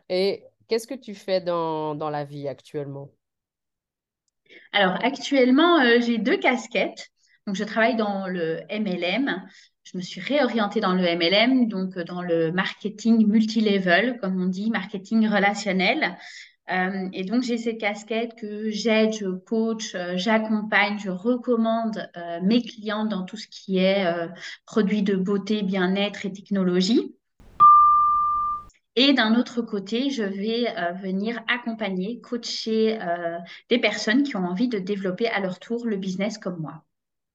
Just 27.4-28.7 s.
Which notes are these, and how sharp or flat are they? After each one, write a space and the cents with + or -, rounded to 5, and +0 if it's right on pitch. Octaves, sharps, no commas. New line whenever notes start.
D6 +25